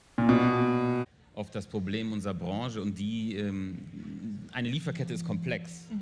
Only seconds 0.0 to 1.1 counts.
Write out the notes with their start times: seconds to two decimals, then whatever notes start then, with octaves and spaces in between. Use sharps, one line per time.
0.18 A#2
0.29 B2